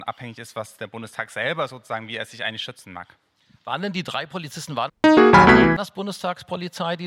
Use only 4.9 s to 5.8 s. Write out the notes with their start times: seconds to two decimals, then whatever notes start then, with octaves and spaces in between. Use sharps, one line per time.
5.04 D#4
5.17 A#3 F#4 G#4
5.33 A#1 D#2 F#3 G#5 B5 F6
5.47 C2 A3 B3 F#4 G#6 B6
5.62 E3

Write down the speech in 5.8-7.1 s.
das Bundestagspolizei, die